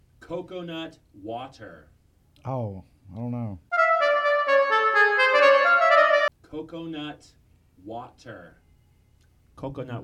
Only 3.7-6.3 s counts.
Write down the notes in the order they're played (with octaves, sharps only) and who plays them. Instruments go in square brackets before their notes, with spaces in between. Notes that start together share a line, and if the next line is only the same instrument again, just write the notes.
[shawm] F5
E5
D5
D5
C#5
A4
G#4
C5
D5
C#5
F5
E5
D5
D#5
D5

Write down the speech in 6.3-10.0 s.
Coconut water. Coconut